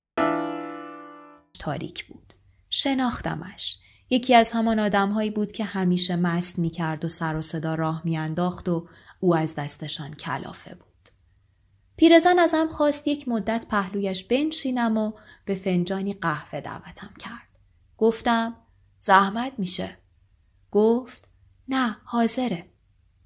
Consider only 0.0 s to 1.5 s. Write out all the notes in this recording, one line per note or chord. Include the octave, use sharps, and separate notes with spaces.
E3 D4 F4 E5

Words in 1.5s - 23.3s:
تاریک بود. شناختمش. یکی از همان آدمهایی بود که همیشه مست می کرد و سر و صدا راه می انداخت و او از دستشان کلافه بود. پیرزن ازم خواست یک مدت پهلویش بنشینم و به فنجانی قهوه دعوتم کرد. گفتم زحمت میشه. گفت نه حاضره.